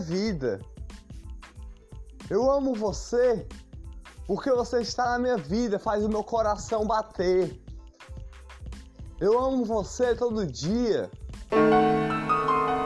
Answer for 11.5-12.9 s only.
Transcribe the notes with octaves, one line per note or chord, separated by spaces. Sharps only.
D#3 A3
F#5
E6
D#6
C6
F#5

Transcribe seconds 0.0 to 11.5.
vida. Eu amo você porque você está na minha vida, faz o meu coração bater. Eu amo você todo dia,